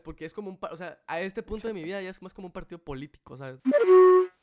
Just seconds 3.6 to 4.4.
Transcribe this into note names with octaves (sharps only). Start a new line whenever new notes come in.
C4
D5
A#4
F#4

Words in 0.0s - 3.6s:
Porque es como un, o sea, a este punto de mi vida ya es más como un partido político, ¿sabes?